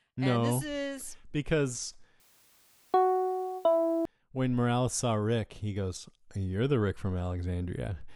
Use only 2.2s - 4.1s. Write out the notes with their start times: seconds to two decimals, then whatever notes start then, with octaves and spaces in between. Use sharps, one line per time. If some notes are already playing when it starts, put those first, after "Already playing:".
2.94 F#4
3.65 E4